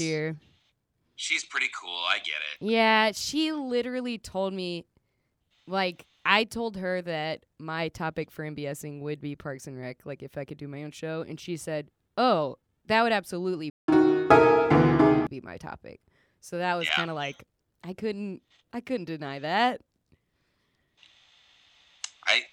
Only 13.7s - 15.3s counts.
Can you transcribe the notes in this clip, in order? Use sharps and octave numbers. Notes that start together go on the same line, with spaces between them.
D#3 F#4
A4 A#4 E5 G#5 D#6 F6
D2 B2 D3 E3
C3 D#3 G#4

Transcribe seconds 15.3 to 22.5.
be my topic. So that was Yeah. kind of like, I couldn't, I couldn't deny that. I